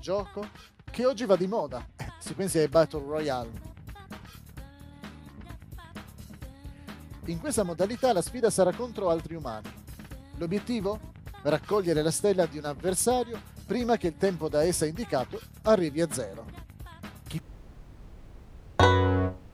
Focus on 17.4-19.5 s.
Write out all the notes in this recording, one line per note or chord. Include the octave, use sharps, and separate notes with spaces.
F#2 F#4 B4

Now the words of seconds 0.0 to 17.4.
gioco che oggi va di moda. Si pensi ai Battle Royale. In questa modalità la sfida sarà contro altri umani. L'obiettivo? Raccogliere la stella di un avversario prima che il tempo da essa indicato arrivi a zero. Chi